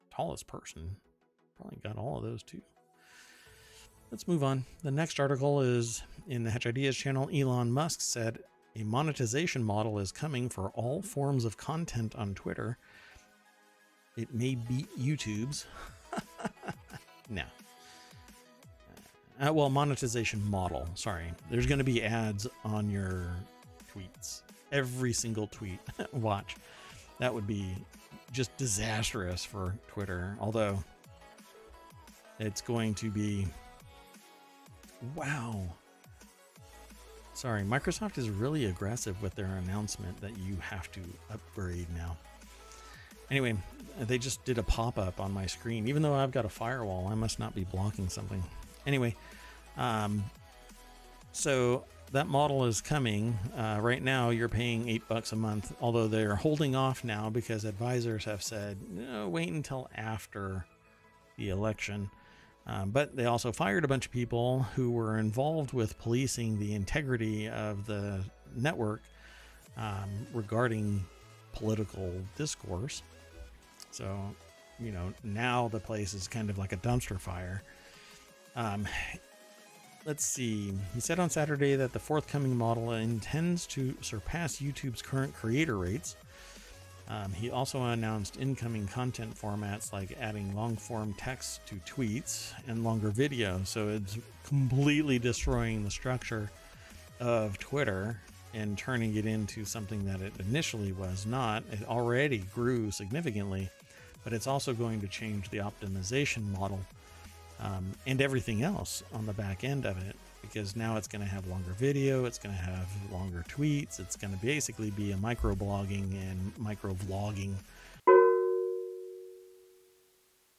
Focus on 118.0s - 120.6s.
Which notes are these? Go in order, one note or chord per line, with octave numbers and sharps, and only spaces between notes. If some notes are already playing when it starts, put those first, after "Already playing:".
F#4 A#4 C#5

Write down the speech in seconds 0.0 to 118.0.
tallest person, probably got all of those too. Let's move on. The next article is in the Hatch Ideas channel. Elon Musk said a monetization model is coming for all forms of content on Twitter. It may beat YouTube's. no. Uh, well, monetization model. Sorry. There's going to be ads on your tweets. Every single tweet. Watch. That would be just disastrous for Twitter. Although it's going to be. Wow. Sorry, Microsoft is really aggressive with their announcement that you have to upgrade now. Anyway, they just did a pop up on my screen. Even though I've got a firewall, I must not be blocking something. Anyway, um, so that model is coming. Uh, right now, you're paying eight bucks a month, although they're holding off now because advisors have said, no, wait until after the election. Um, but they also fired a bunch of people who were involved with policing the integrity of the network um, regarding political discourse. So, you know, now the place is kind of like a dumpster fire. Um, let's see. He said on Saturday that the forthcoming model intends to surpass YouTube's current creator rates. Um, he also announced incoming content formats like adding long form text to tweets and longer video. So it's completely destroying the structure of Twitter and turning it into something that it initially was not. It already grew significantly, but it's also going to change the optimization model um, and everything else on the back end of it because now it's going to have longer video, it's going to have longer tweets, it's going to basically be a micro blogging and micro vlogging